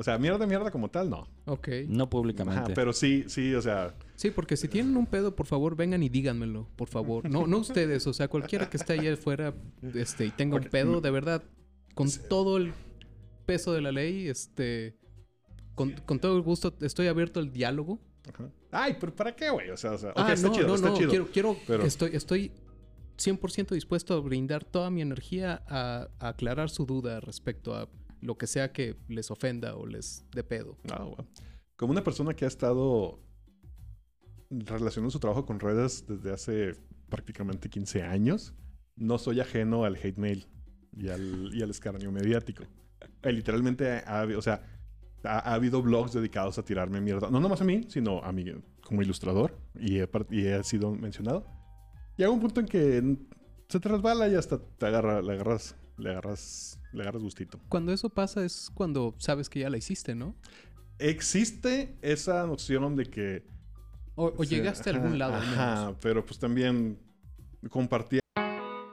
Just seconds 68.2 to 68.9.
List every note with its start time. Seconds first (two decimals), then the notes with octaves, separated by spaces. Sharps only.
68.36 G#3 F#4
68.58 B3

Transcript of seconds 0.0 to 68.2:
sea, mierda, mierda como tal, no. Ok. no públicamente. Ajá, pero sí, sí, o sea, Sí, porque si tienen un pedo, por favor, vengan y díganmelo, por favor. No, no ustedes, o sea, cualquiera que esté allá afuera este, y tenga un pedo, de verdad, con todo el peso de la ley, este, con, con todo el gusto, estoy abierto al diálogo. ajá. Ay, pero ¿para qué, güey? O sea, o sea, ok, ah, está no, chido, no, está no, chido. quiero, quiero, pero- estoy, estoy 100% dispuesto a brindar toda mi energía a, a aclarar su duda respecto a lo que sea que les ofenda o les dé pedo. Ah, bueno. Como una persona que ha estado relacionando su trabajo con redes desde hace prácticamente 15 años, no soy ajeno al hate mail y al, y al escarnio mediático. Eh, literalmente, ha, o sea, ha, ha habido blogs dedicados a tirarme mierda. No nomás a mí, sino a mí como ilustrador y he, y he sido mencionado. Hay un punto en que se te resbala y hasta te agarra, le agarras, le agarras, le agarras gustito. Cuando eso pasa es cuando sabes que ya la hiciste, ¿no? Existe esa noción de que O, o Sí, llegaste a algún lado. al menos. Ajá, pero pues también compartí